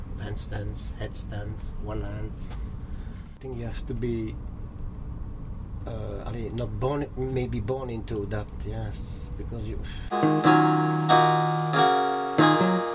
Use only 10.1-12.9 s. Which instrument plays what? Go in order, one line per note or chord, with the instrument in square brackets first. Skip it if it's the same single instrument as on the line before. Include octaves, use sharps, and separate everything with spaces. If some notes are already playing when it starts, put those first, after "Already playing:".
Already playing: [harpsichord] A#2 G#3 F#4
[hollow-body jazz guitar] D#3
[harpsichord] A#2 F#3 C#4 [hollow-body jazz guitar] D#3
[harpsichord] A#2 A#3 D#4 F#4
C#3 A#3 F#4
[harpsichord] A#2 A#3 D#4 G#4 [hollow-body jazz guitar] D#3
[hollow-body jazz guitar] F#3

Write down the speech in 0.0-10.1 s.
handstands, headstands, one hand. I think you have to be uh, not born, maybe born into that, yes, because you